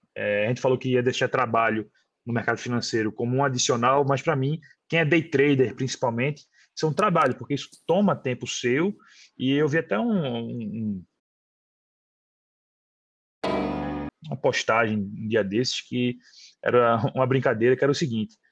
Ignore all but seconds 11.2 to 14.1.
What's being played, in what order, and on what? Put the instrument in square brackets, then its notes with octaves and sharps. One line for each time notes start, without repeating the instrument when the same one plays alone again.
[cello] D2 B3 [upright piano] G2 B2 F#3 [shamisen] D#4 E4 A#4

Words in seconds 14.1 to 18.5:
uma postagem um dia desses que era uma brincadeira que era o seguinte: